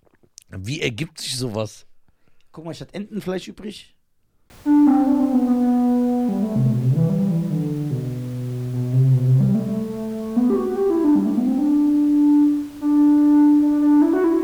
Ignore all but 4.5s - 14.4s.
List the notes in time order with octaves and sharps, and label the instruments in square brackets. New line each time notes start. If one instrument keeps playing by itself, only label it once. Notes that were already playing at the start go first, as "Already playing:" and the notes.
[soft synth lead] D4
C4
D4
C4
B3
B3
G3
A3
C3
B2
C3
D3
E3
G3
E3
D3
B2
B2
C3
B2
C3
G3
A3
B3
G4
F#4
G4
E4
D4
G3
A3
B3
C4
D4
D4
D4
D4
E4
F#4
E4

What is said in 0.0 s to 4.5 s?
Wie ergibt sich sowas? Guck mal, ich hatte Entenfleisch übrig.